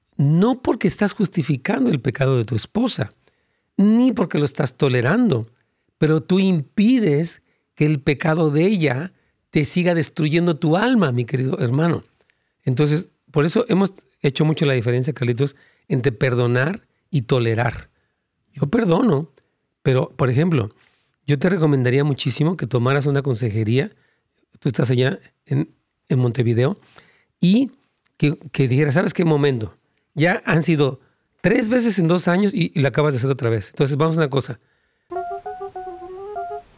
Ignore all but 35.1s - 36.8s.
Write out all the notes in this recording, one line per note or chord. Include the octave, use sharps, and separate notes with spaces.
F4
F#4 F5
G4
G#4 F#5
G4
F#4 F#5
F#4
F4
F4
F#4
G4
G#4
G4 F5
G#4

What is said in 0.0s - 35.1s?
No porque estás justificando el pecado de tu esposa, ni porque lo estás tolerando, pero tú impides que el pecado de ella te siga destruyendo tu alma, mi querido hermano. Entonces, por eso hemos hecho mucho la diferencia, Carlitos, entre perdonar y tolerar. Yo perdono, pero, por ejemplo, yo te recomendaría muchísimo que tomaras una consejería, tú estás allá en, en Montevideo, y que, dijeras, ¿sabes qué momento? Ya han sido tres veces en dos años y, la acabas de hacer otra vez. Entonces, vamos a una cosa.